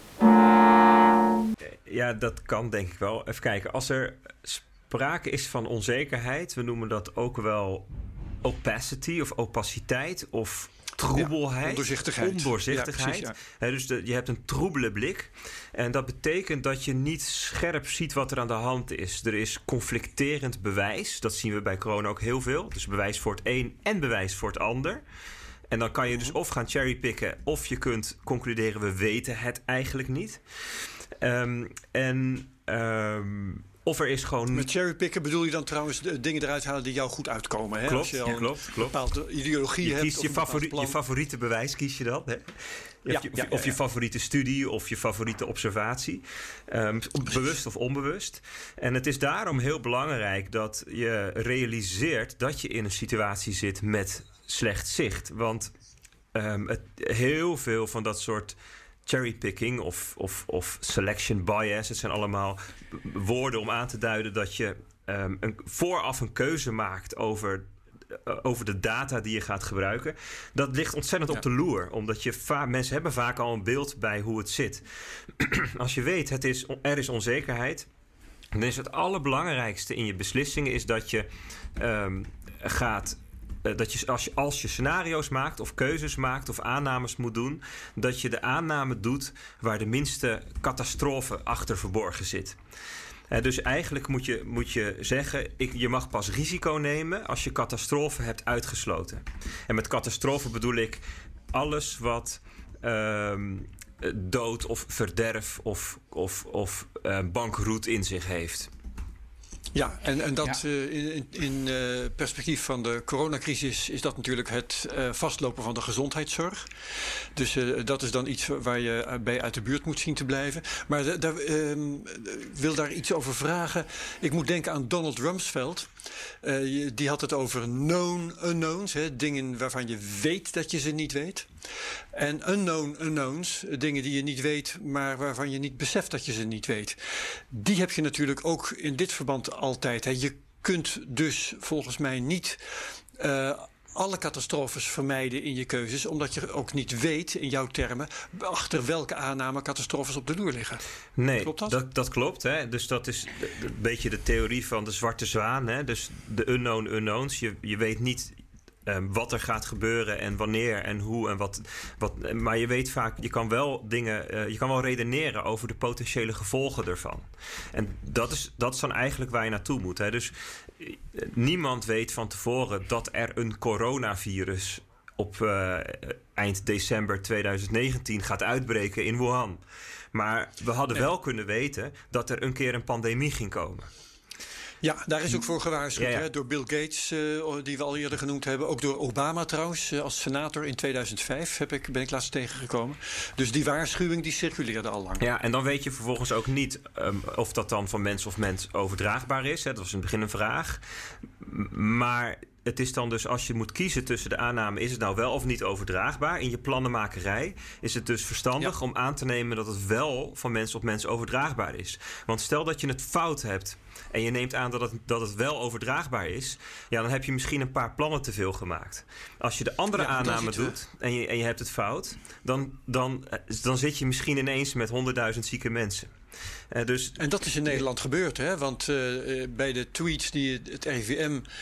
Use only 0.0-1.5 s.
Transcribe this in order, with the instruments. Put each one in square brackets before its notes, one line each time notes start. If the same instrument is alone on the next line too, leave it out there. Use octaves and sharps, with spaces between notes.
[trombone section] A#2 D3 F#3 [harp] A3